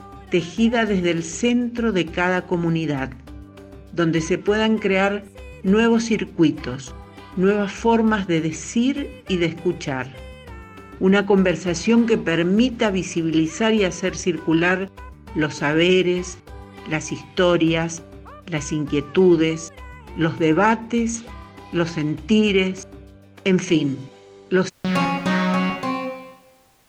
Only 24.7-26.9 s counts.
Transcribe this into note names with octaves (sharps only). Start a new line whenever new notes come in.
F#3
F3 C#4
F#3 D#4
C#4
C4